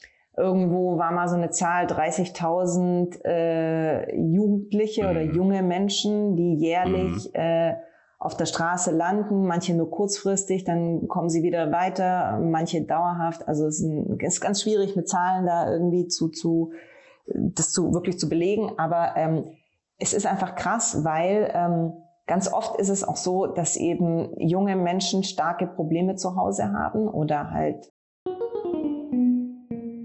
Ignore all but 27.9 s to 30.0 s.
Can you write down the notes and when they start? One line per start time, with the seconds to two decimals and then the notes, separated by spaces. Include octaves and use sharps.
28.26 F#4
28.41 A#4
28.55 G#4
28.65 F4
28.74 D#4
28.84 D4
29.12 B3
29.71 A#3